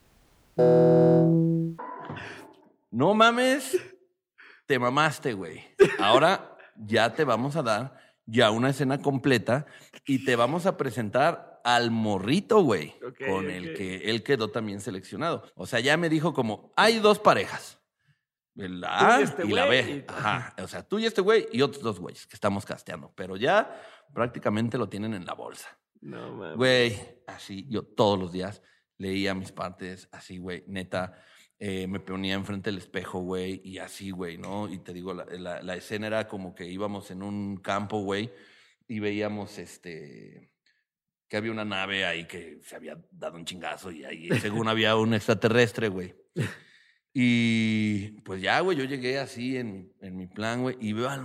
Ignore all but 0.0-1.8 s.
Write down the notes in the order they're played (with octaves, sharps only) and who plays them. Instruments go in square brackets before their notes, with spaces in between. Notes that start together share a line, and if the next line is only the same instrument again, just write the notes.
[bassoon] B2 [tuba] E3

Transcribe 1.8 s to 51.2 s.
No mames, te mamaste, güey. Ahora ya te vamos a dar ya una escena completa y te vamos a presentar al morrito, güey, con el que él quedó también seleccionado. O sea, ya me dijo como, hay dos parejas. La A y este y la B. y- Ajá. O sea, tú y este güey y otros dos güeyes que estamos casteando. Pero ya prácticamente lo tienen en la bolsa. No, mames. Güey, así, yo todos los días leía mis partes, así, güey, neta, eh, me ponía enfrente del espejo, güey, y así, güey, ¿no? Y te digo, la, la- la escena era como que íbamos en un campo, güey, y veíamos, este, que había una nave ahí que se había dado un chingazo y ahí, según había un extraterrestre, güey. Y pues ya, güey, yo llegué así en, en mi plan, güey, y veo al